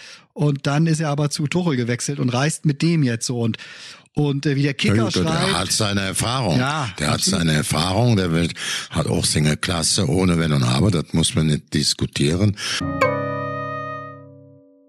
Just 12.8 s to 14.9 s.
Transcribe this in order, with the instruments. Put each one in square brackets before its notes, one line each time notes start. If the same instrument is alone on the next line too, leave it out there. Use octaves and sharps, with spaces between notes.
[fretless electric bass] A#1 F2 D3 [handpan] C#4 [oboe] D#5
[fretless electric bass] G#2 C#3 [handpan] B4 D5 [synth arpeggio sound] C5 C#7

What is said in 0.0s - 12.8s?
Und dann ist er aber zu Tuchel gewechselt und reist mit dem jetzt so. Und, und äh, wie der Ja, Kicker gut, der schreibt, hat seine Erfahrung. Ja, der hat absolut. seine Erfahrung, der wird, hat auch seine Klasse ohne Wenn und Aber, das muss man nicht diskutieren.